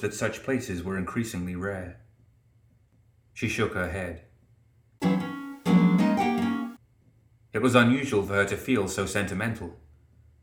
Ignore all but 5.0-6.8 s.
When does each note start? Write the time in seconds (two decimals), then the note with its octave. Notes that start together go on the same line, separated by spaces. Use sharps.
5.02 E3 F#3 C4 C#4 E4 A5
5.20 C#4
5.66 F3 F#3 G#3 A#3 C#4 D4
5.98 G#3 A#3 C#4 D#4
6.17 A#3 G4 F#5 G5
6.38 A#3 C#4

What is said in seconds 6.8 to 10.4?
It was unusual for her to feel so sentimental.